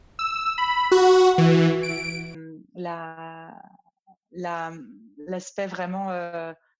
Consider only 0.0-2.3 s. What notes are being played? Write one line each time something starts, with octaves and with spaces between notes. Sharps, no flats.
E6
B5
F#4
E3
D7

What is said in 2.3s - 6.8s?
la l'aspect vraiment